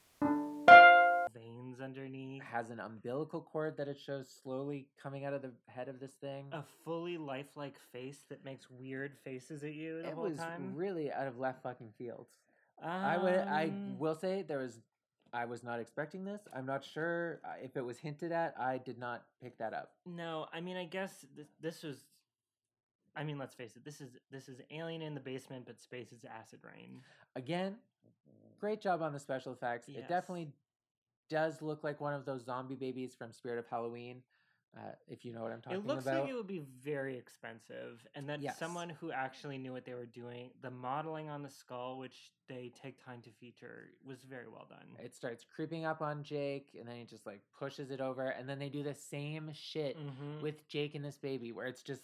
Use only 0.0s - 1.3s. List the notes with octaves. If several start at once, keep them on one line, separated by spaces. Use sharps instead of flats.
D4
C5 F5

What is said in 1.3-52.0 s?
veins underneath. has an umbilical cord that it shows slowly coming out of the head of this thing. A fully lifelike face that makes weird faces at you the it whole was time. really out of left fucking field. I would. I Um, will say there was. I was not expecting this. I'm not sure uh, if it was hinted at. I did not pick that up. No, I mean, I guess this, this was. I mean, let's face it. This is this is Alien in the basement, but space is acid rain. Again, great job on the special effects. It definitely does look like one of those zombie babies from Spirit of Halloween. Uh, if you know what I'm talking about. It looks about. like it would be very expensive, and that Yes. someone who actually knew what they were doing, the modeling on the skull, which they take time to feature, was very well done. It starts creeping up on Jake, and then he just like pushes it over, and then they do the same shit Mhm. with Jake and this baby, where it's just